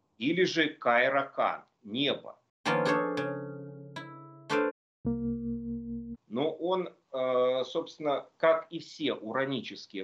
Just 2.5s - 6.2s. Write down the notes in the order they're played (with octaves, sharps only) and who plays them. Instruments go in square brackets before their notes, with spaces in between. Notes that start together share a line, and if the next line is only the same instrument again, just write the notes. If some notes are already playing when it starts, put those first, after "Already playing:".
[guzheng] D#3 F3 A#3 B3 C#4 F4
D4 G#4 A4 C5 C#5
C#3
E4
A3 D4 B4 C5 D5 F5
[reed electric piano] C2 A#3